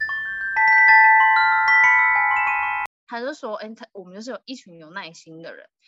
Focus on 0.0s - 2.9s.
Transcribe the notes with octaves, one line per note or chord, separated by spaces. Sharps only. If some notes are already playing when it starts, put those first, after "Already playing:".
Already playing: A6
C#6
G6
G6
A5 B6
B6
G6
B6
A5 A6
A5
C6
F6
E6
C#6 B6
B5 C#7
E6
G#5
C6
E7
C#6 D#7
C#6